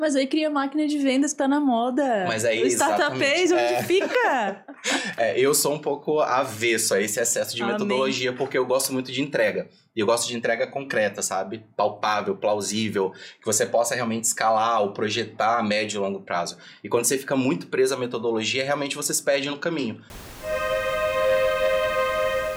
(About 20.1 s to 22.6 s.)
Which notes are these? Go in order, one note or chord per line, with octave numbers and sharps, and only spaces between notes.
C5 D#5